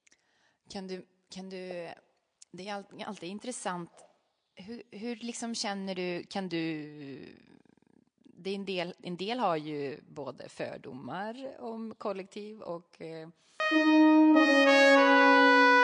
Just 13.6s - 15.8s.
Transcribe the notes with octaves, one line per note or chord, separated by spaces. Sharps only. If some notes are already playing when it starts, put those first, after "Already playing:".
Already playing: D#5
D#4
C#4 D#5
C#5
B4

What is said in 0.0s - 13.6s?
Kan du, kan du, det är alltid intressant, hur, hur liksom känner du, kan du det är en, del, en del har ju både fördomar om kollektiv och eh,